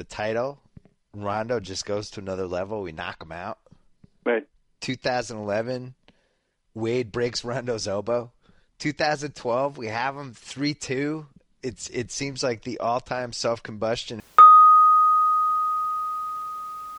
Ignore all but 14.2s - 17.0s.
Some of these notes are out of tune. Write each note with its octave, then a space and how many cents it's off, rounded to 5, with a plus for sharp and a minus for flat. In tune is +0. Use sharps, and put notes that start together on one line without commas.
D#6 +5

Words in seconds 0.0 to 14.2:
title. Rondo just goes to another level. We knock him out. right. 2011, Wade breaks Rondo's elbow. 2012, we have him 3 2. It's It seems like the all time self combustion